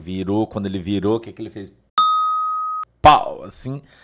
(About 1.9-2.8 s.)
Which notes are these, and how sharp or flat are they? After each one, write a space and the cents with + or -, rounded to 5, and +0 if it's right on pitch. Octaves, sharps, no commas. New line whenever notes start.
D#6 +20